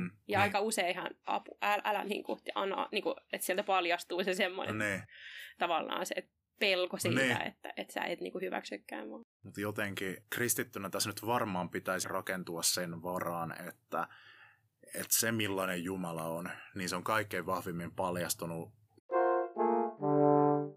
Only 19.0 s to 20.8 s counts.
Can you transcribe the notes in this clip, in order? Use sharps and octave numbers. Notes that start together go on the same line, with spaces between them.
F4 F#4 A#4 C5
A3 A#3 F4 G#4
D3 G3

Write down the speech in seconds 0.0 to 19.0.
Mm, ja ne. aika useinhan apu, älä, älä niin kuin, anna, niin kuin, että sieltä paljastuu se semmoinen ne. tavallaan se pelko siitä, ne. että, että sä et niin kuin hyväksykään mua. Mutta jotenkin kristittynä tässä nyt varmaan pitäisi rakentua sen varaan, että, että se millainen Jumala on, niin se on kaikkein vahvimmin paljastunut